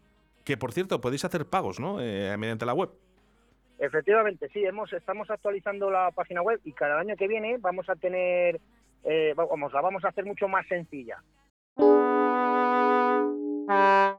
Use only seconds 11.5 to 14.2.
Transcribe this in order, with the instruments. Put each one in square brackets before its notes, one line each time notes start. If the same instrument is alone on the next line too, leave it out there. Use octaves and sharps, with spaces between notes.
[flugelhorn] B3 [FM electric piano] D4 G#4
[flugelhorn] G3